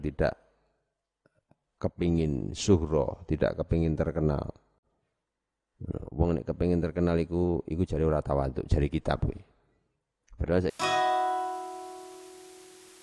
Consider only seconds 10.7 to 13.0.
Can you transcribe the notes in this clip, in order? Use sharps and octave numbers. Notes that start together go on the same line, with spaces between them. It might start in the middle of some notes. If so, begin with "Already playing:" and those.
E4 F#4 D#5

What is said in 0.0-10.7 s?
tidak kepingin suhro, tidak kepingin terkenal. Wong nek kepingin terkenal iku iku jare ora tawadu, jare kitab kuwi. Padahal saya